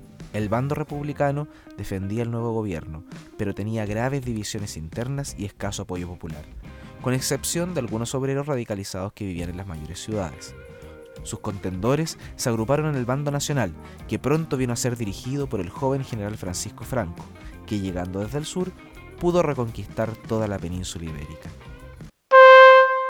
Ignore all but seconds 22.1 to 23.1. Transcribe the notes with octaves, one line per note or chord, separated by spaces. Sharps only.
C5